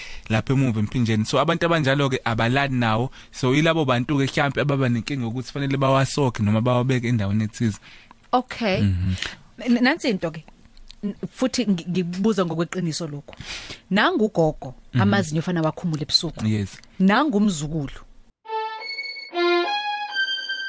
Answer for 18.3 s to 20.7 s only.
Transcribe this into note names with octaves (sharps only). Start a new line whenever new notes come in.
A4
C#7
F4
G#5
G6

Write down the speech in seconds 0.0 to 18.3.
lapha emuva empinjeni so abantu abanjalo ke abalani nawo. So ilabo bantu ke mhlawumbe ababa nenkinga ukuthi fanele bawasokhe noma bawabeke endaweni ethize. Okay. N- nansi into ke N- futhi ngi- ngibuza ngokweqiniso lokho nangugogo amazinyo fana wakhumula ebusuku. Yes. Nangumzukulu